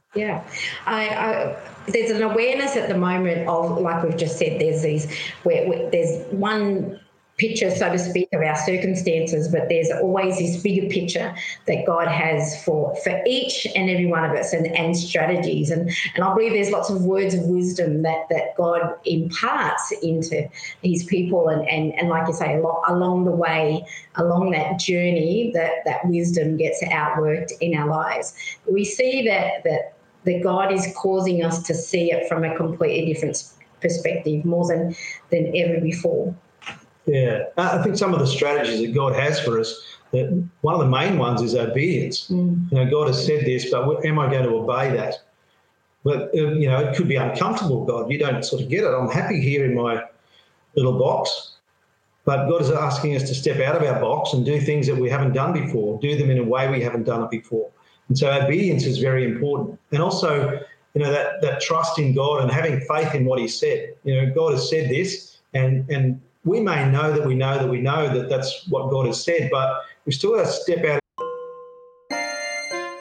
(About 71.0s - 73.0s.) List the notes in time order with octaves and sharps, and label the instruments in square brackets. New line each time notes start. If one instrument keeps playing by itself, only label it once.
[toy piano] B4 C6
[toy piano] D4 C5 A#5 [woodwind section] D5 D#5 F5 [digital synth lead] C7
[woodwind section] F4 [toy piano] C#5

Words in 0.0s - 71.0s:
Yeah, I, I, there's an awareness at the moment of, like we've just said, there's these where, where there's one picture, so to speak, of our circumstances, but there's always this bigger picture that God has for for each and every one of us and, and strategies. And and I believe there's lots of words of wisdom that that God imparts into his people and and, and like you say, along, along the way, along that journey, that, that wisdom gets outworked in our lives. We see that that that God is causing us to see it from a completely different perspective more than than ever before. Yeah, I think some of the strategies that God has for us, that one of the main ones is obedience. Mm. You know, God has said this, but am I going to obey that? But uh, you know, it could be uncomfortable. God, you don't sort of get it. I'm happy here in my little box, but God is asking us to step out of our box and do things that we haven't done before. Do them in a way we haven't done it before. And so obedience is very important. And also, you know, that that trust in God and having faith in what He said. You know, God has said this, and and we may know that we know that we know that that's what God has said, but we still got to step out